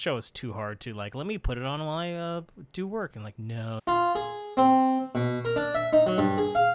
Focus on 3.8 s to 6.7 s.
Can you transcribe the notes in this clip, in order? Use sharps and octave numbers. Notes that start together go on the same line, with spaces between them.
F4
G#4
C4
B2
A#4
D4
E5
D#4
F#3
G2
G#4
F5